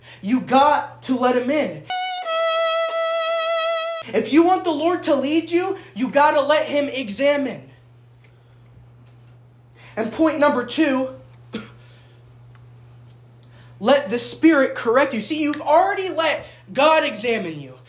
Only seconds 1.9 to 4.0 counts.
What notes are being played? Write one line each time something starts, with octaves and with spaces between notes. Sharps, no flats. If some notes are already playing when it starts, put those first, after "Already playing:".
Already playing: F#5
E5
E5